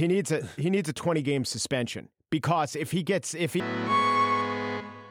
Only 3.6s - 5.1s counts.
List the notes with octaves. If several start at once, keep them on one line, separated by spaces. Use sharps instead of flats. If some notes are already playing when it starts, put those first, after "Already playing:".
Already playing: A2 F#3 B3 E4
G#2 G#3 B3 C#6